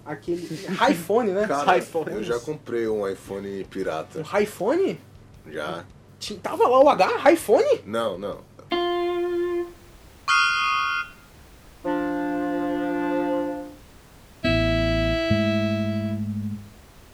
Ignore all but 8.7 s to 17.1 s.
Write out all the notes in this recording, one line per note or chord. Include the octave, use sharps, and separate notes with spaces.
F4
C#6 D#6 F6 F#6 C7 D#7
F3 D4
A1 B3 E4
G#2 G#3 A3